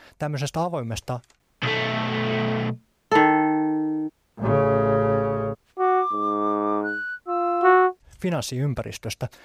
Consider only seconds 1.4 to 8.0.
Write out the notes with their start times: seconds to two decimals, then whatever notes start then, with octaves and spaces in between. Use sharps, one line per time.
1.63 B1 A3
3.11 D#3 A4
4.38 A1 C#3
5.79 F#4 D6
6.12 G#2
6.83 F#6
7.27 F4 E6
7.63 F#4